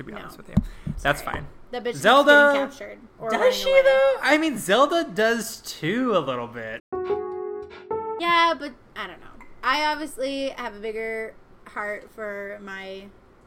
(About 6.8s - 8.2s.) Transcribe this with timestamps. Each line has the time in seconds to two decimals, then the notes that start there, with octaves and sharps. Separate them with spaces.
6.92 F#4
7.10 G#4
7.91 A4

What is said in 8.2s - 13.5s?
Yeah, but I don't know. I obviously have a bigger heart for my